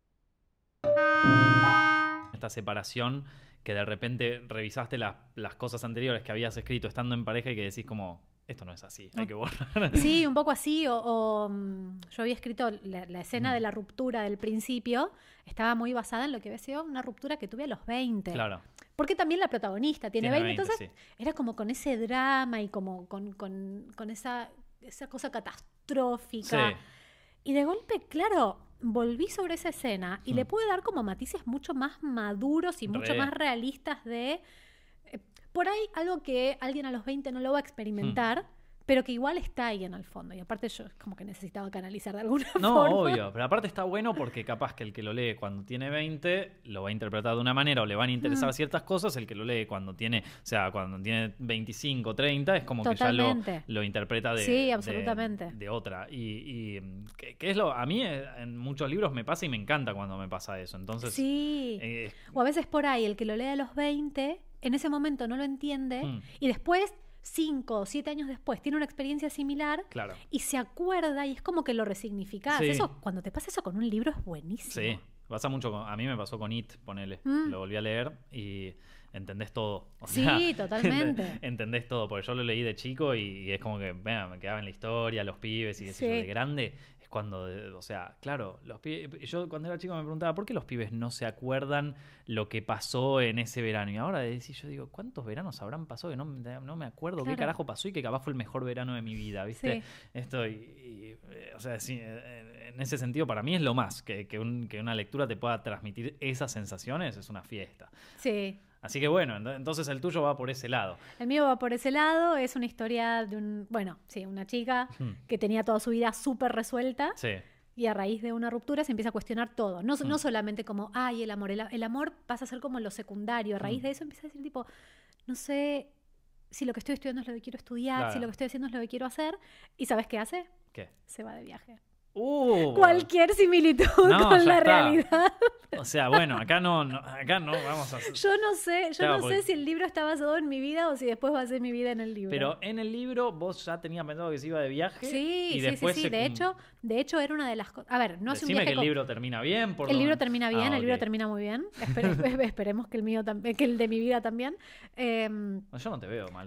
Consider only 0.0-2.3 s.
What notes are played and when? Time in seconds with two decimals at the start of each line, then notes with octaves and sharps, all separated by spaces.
0.84 D5
0.97 D#4
1.24 A#1 C3
1.63 G#5 B5 D#6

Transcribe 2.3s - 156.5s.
esta separación, que de repente revisaste las, las cosas anteriores que habías escrito estando en pareja y que decís como, esto no es así, hay que borrar? Sí, un poco así. O, o, mm, yo había escrito la, la escena de la ruptura del principio, estaba muy basada en lo que había sido una ruptura que tuve a los 20. Claro. Porque también la protagonista tiene, Tiene 20, 20, entonces era como con ese drama y como con, con- con esa, esa cosa catastrófica. Sí. Y de golpe, claro, volví sobre esa escena y Hmm. le pude dar como matices mucho más maduros y mucho más realistas de... eh, por ahí algo que alguien a los 20 no lo va a experimentar, Hmm. Pero que igual está ahí en el fondo. Y aparte yo como que necesitaba canalizar de alguna No, forma. obvio, pero aparte está bueno porque capaz que el que lo lee cuando tiene 20 lo va a interpretar de una manera o le van a Mm. interesar ciertas cosas, el que lo lee cuando tiene, o sea, cuando tiene 25, 30 es como que ya lo, lo interpreta de, Sí, absolutamente. de otra. Y, y, que, que es lo, a mí eh, en muchos libros me pasa y me encanta cuando me pasa eso. Entonces, Sí. eh, O a veces por ahí el que lo lee a los 20, en ese momento no lo entiende Mm. y después, 5 o 7 años después, tiene una experiencia similar claro. y se acuerda y es como que lo resignificás. Sí. Eso, cuando te pasa eso con un libro es buenísimo. Sí, pasa mucho. con- a mí me pasó con It, ponele. Mm. Lo volví a leer y entendés todo. O Sí, sea, totalmente. entendés todo, porque yo lo leí de chico y, y es como que, vea, me quedaba en la historia, los pibes y yo, Sí. de grande. Es cuando, o sea, claro, los pibes. Yo cuando era chico me preguntaba, ¿por qué los pibes no se acuerdan lo que pasó en ese verano? Y ahora de decir, yo digo, ¿cuántos veranos habrán pasado que no, me- no me acuerdo qué carajo pasó y que capaz fue el mejor verano de mi vida, ¿viste? Sí. Esto, y, y, eh, o sea, sí, en ese sentido para mí es lo más, que, que un- que una lectura te pueda transmitir esas sensaciones, es una fiesta. Sí. Así que bueno, ent- entonces el tuyo va por ese lado. El mío va por ese lado, es una historia de un, bueno, sí, una chica Hmm. que tenía toda su vida súper resuelta Sí, y a raíz de una ruptura se empieza a cuestionar todo. No, Hmm. no solamente como, ay, el amor, el, el amor pasa a ser como lo secundario. A raíz Hmm. de eso empieza a decir tipo, no sé si lo que estoy estudiando es lo que quiero estudiar, Claro. si lo que estoy haciendo es lo que quiero hacer. ¿Y sabes qué hace? ¿qué? Se va de viaje. Uh, cualquier similitud No, con la está. realidad. O sea, bueno, acá no, no- acá no vamos a hacer. Yo no sé, yo Claro, no porque- sé si el libro está basado en mi vida o si después va a ser mi vida en el libro. Pero en el libro vos ya tenías pensado que se iba de viaje. sí, y sí, sí, después sí. se De hecho, de hecho era una de las cosas. A ver, no es un Decime viaje que el con- libro termina bien. Por El libro termina bien, Ah, el libro termina muy bien. Espere- espe- esperemos que el mío también, que el de mi vida también. Eh, No, Yo no te veo mal.